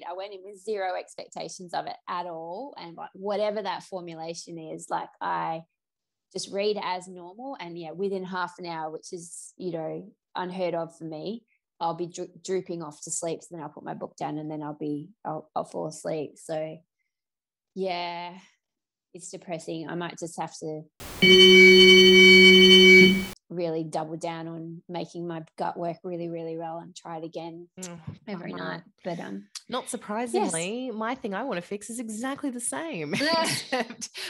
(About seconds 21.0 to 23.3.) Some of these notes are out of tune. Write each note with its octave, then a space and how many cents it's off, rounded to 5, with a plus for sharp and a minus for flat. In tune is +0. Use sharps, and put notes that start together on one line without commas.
F#3 +45 F#4 +0